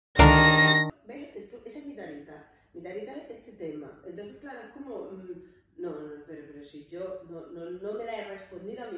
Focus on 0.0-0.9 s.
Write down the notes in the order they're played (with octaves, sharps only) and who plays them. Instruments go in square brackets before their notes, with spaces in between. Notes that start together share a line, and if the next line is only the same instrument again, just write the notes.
[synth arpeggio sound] C#2 D3 [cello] D#3 [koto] D4 A#4 F5 [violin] A#6